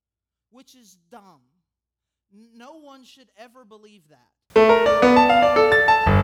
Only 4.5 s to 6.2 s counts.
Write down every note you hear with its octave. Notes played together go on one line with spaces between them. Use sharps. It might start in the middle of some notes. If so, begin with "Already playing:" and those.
A3
A#4
D5
B3
A5
F5
D5
A4
A6
A5
G1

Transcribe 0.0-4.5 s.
which is dumb. No one should ever believe that.